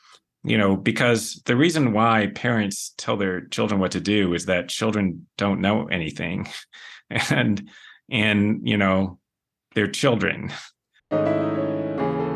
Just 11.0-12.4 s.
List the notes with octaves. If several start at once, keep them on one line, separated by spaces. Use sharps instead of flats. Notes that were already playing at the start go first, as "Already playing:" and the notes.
G#2 D#3 A3 C#4 D#4 D#5
E4 E5
D#4 D#5
C#4 C#5
D#2 C#3 E3 G#4
A4